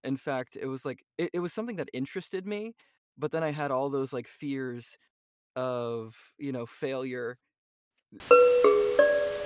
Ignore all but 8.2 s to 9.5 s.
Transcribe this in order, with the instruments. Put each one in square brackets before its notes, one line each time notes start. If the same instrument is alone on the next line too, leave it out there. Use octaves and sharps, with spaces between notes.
[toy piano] B4
G#4
D5